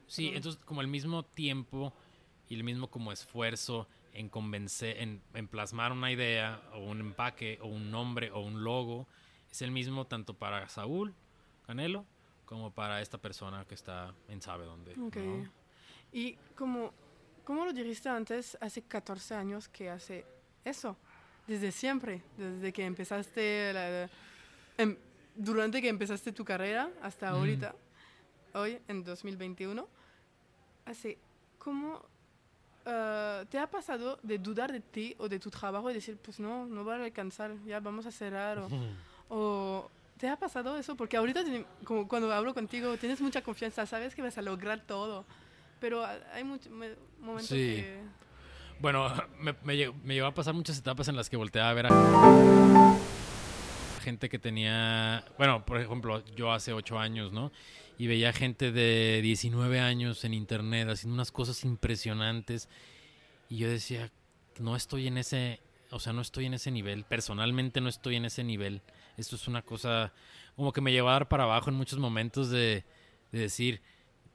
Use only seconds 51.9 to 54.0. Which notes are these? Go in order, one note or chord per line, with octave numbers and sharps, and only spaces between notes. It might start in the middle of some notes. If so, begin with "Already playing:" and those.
Already playing: A2 E3 G3 D5 D6
A#5
C2 C3 G3 A4 A5
A5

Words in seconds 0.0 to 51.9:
Sí, perdón. entonces como el mismo tiempo y el mismo como esfuerzo en convencer, en, en plasmar una idea o un empaque o un nombre o un logo es el mismo tanto para Saúl Canelo como para esta persona que está en sabe dónde. Ok. ¿no? Y como, como lo dijiste antes, hace 14 años que hace eso, desde siempre, desde que empezaste, la- em- durante que empezaste tu carrera hasta Mm. ahorita, hoy en 2021, hace, ¿cómo eh, te ha pasado de dudar de ti o de tu trabajo y decir, pues no, no va a alcanzar, ya vamos a cerrar? O, o ¿Te ha pasado eso? Porque ahorita, como cuando hablo contigo, tienes mucha confianza, sabes que vas a lograr todo. Pero hay muchos momentos Sí. que... Bueno, me, me, me llegó a pasar muchas etapas en las que volteaba a ver a